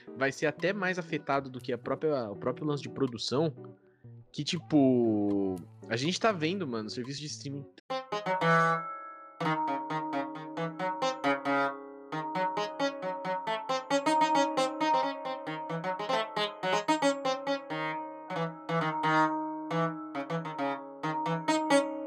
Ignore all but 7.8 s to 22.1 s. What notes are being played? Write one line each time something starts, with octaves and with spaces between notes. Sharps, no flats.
C4
G#3
F#3
E3
E3
D#3
C#3
D#3
C#3
D#3
E3
F#3
C4
C#3
C#3
D#3
F#3
G#3
C#4
F#3
F#3
A3
C4
C#4
D#4
D#4
C#4
C4
D#4
C4
C#4
C4
D#3
E3
F#3
G#3
C4
A3
G#3
F#3
G#3
D#4
C#4
C4
C#4
D#3
F#3
E3
E3
D#3
D#3
E3
C#3
E3
D#3
C#3
D#3
E3
D#4
C#4